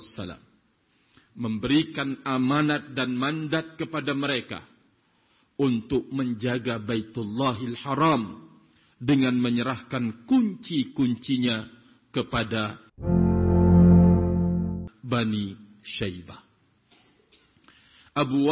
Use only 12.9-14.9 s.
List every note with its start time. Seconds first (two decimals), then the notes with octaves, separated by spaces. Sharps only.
13.00 F1 F3 A3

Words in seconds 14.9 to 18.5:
Bani Syaibah. Abu